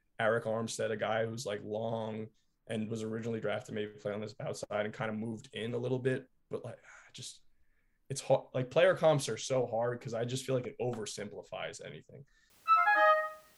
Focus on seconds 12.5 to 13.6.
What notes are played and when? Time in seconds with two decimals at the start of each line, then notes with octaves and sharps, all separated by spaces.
12.67 E6
12.76 F5
12.86 G#5
12.95 D#5